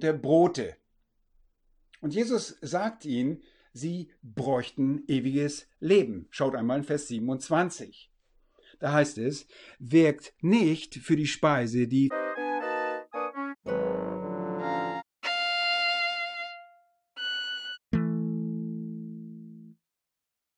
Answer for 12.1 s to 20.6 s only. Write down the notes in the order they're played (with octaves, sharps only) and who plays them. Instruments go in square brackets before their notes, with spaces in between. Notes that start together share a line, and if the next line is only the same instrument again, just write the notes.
[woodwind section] C4 D#4 G4 B4 C5 D#5
B3 D4 G#5
A#3 D#4 F#4 B4 D#5 A5
A#3 D4 B4 G#5 C#6 D#6
C#4
[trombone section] G#1 [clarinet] F#3 [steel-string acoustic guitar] B4 C#5 D#5
[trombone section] A1 D3 F3
[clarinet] C#4 [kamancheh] F5 A#5
[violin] F5
F#6
[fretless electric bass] E3 A3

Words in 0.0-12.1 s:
der Brote. Und Jesus sagt ihnen, sie bräuchten ewiges Leben. Schaut einmal in Vers 27. Da heißt es, wirkt nicht für die Speise, die